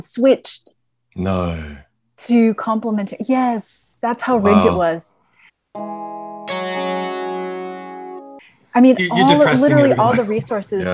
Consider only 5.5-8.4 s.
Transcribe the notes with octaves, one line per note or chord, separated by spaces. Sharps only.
E3 G#3
F#4 C#5
C#4 G#4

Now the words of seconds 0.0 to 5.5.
switched. No. To complementary. Yes, that's how rigged wow. it was.